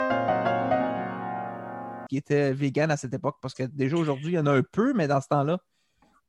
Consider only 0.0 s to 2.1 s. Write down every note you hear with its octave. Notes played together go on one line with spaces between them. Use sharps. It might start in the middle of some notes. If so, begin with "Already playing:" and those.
Already playing: C4 C5 D#5
A#2 C#5 F5
F#3 D#5 F#5
A#2 C#5 F5
C4
D#5 F#5
A#2
F#3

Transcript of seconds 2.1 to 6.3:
qui étaient vegan à cette époque? Parce que déjà aujourd'hui, il y en a un peu, mais dans ce temps-là?